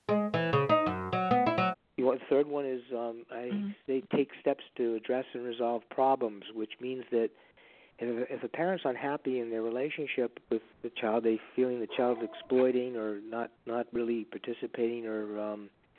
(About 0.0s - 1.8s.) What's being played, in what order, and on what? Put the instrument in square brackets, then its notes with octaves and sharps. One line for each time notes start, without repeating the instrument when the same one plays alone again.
[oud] G#3
E3
C#3
D#4
F#2
F#3
B3
E4
F#3